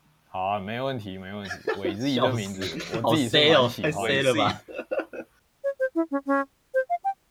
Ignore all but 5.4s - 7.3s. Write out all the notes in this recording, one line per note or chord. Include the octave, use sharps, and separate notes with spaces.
C#5
C5
E4
C#4
C#4
C5
F5
G5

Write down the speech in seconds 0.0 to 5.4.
好啊，没问题，没问题。伟 Z 的名字，死我自己是蛮喜欢好 C 了吧？